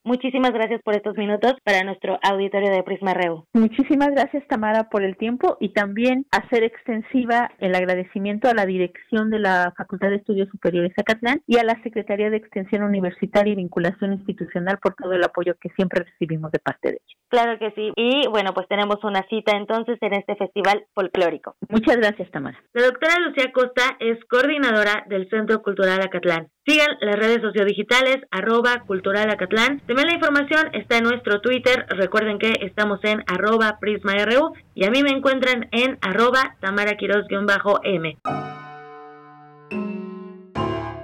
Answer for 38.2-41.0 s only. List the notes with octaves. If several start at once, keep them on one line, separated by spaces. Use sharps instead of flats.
D3 F#5 D#6
F#3 G#3 E7
D2 A2 C6 F7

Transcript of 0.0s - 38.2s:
Muchísimas gracias por estos minutos para nuestro auditorio de Prisma Reu. Muchísimas gracias Tamara por el tiempo y también hacer extensiva el agradecimiento a la dirección de la Facultad de Estudios Superiores Acatlán y a la Secretaría de Extensión Universitaria y Vinculación Institucional por todo el apoyo que siempre recibimos de parte de ellos. Claro que sí. Y bueno, pues tenemos una cita entonces en este festival folclórico. Muchas gracias, Tamara. La doctora Lucía Costa es coordinadora del Centro Cultural Acatlán. Sigan las redes sociodigitales, arroba cultural Acatlán. También la información está en nuestro Twitter. Recuerden que estamos en arroba prisma.ru y a mí me encuentran en arroba tamaraquiros-m.